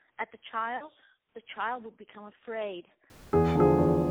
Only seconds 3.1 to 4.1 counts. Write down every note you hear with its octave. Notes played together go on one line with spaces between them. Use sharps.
E2 G#4
D3 F3 G#4
E2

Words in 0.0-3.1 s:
at the child, the child would become afraid